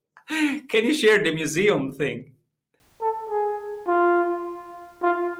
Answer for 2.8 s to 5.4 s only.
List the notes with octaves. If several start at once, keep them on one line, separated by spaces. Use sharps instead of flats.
A4
G#4
F4
F4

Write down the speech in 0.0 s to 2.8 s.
Can you share the museum thing